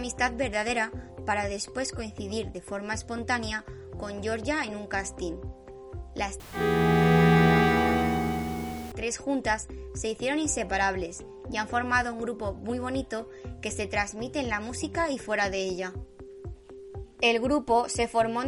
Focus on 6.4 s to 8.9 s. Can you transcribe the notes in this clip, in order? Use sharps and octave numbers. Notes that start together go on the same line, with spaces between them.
D#2 E3 G4 G#4 F#5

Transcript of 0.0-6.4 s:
amistad verdadera para después coincidir de forma espontánea con Georgia en un casting. Las